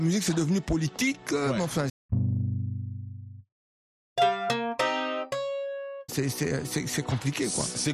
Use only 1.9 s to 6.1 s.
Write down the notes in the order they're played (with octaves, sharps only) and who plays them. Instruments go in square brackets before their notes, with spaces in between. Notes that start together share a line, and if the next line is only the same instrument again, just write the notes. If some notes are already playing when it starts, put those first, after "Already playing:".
[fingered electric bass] G2 B2
[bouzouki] G3 F5
A#3
C4 D#4 G4
C#5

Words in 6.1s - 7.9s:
c'est, c'est, c'est, c'est compliqué, quoi. C'est